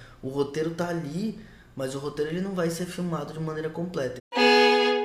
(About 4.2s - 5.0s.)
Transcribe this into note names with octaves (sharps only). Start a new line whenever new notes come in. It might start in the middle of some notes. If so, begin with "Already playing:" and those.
B3 G#4